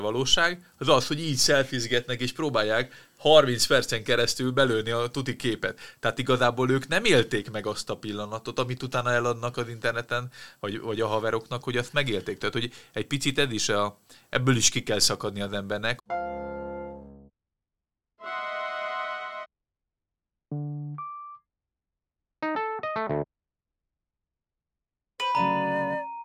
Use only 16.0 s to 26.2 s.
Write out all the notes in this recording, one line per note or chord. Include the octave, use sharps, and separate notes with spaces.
C#2 F3 F5
D#5 E5 F#5 C6
D3
D6
D#4
A4
D#5
A3
D2
B4 C5
D2 C#3 F#3 D5 A#5 D#7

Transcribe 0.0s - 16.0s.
valóság, az az, hogy így szelfizgetnek és próbálják 30 percen keresztül belőni a tuti képet. Tehát igazából ők nem élték meg azt a pillanatot, amit utána eladnak az interneten, vagy, vagy a haveroknak, hogy azt megélték. Tehát, hogy egy picit ez is a, ebből is ki kell szakadni az embernek,